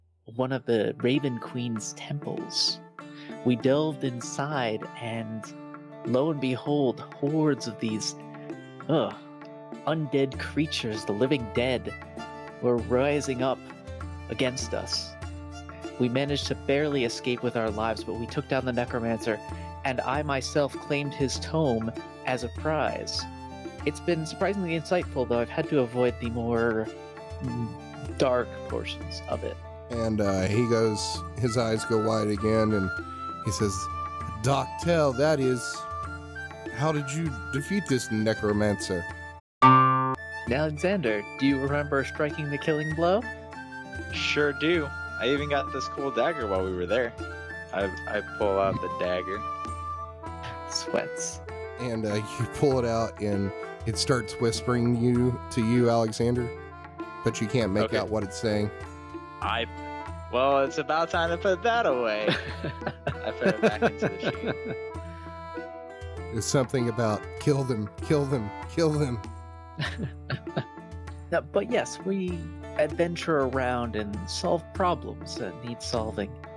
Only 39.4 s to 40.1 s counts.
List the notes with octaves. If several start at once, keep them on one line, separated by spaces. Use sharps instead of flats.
C3 D6